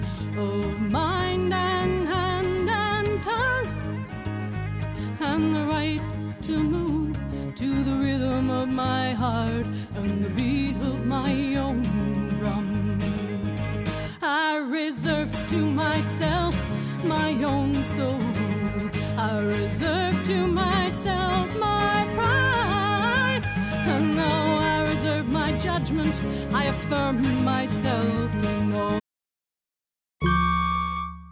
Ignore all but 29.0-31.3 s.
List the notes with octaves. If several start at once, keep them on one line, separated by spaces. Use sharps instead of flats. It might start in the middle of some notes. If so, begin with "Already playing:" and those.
D2 F3 C#6 D6 G6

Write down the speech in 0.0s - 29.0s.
of mind and hand and tongue, and the right to move to the rhythm of my heart and the beat of my own drum. I reserve to myself my own soul. I reserve to myself my pride. And though I reserve my judgment, I affirm myself in all